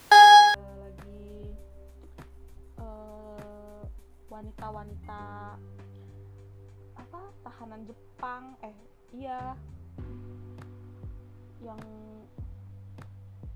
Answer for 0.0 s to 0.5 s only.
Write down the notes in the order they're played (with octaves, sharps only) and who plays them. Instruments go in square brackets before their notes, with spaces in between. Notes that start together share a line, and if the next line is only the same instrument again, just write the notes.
[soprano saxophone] G#5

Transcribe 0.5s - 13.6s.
lagi uh, wanita-wanita apa tahanan Jepang. Eh iya. Yang